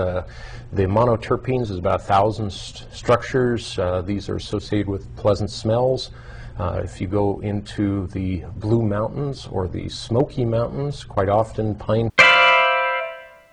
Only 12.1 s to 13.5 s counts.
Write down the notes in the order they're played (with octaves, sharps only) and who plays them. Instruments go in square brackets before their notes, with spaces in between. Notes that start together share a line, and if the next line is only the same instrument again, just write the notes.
[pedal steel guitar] C5 D5 E5 F5 B5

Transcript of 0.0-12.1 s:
Uh, the monoterpenes is about 1,000 st structures. Uh, these are associated with pleasant smells. Uh, if you go into the Blue Mountains or the Smoky Mountains, quite often pine